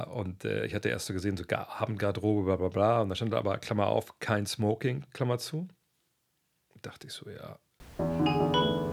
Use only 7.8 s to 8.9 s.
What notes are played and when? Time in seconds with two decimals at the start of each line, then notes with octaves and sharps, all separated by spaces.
7.99 E2
8.19 D3
8.26 G#4 G#5
8.40 E2
8.54 B4 B5
8.60 A3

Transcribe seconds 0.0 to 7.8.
Und äh, ich hatte erst so gesehen, so Abendgarderobe, bla bla bla. Und da stand aber, Klammer auf, kein Smoking, Klammer zu. dachte ich so, ja,